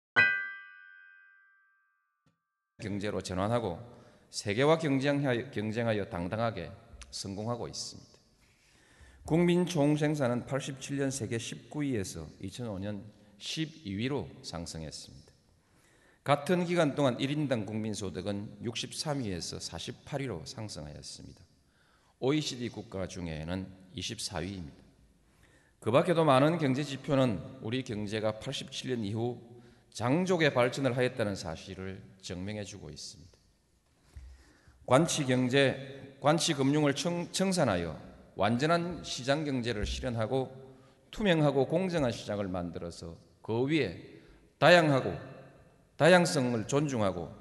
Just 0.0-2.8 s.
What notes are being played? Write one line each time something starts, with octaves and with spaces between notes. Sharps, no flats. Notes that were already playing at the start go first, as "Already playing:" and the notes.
F#6 G6 B6 D#7